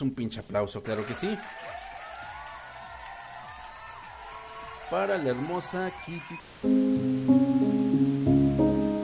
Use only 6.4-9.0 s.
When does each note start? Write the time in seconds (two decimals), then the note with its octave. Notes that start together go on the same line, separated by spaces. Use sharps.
6.63 G#3 C4
6.96 C3
7.28 C3 C#4
7.61 G#3
7.93 C#3
8.26 C#2
8.59 G#3 D#4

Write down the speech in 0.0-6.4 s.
un pinche aplauso, claro que sí. Para la hermosa Kitty